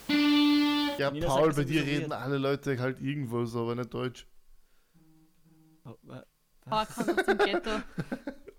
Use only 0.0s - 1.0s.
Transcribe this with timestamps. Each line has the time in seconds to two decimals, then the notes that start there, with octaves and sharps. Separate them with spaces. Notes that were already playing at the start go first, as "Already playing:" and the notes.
0.10 D4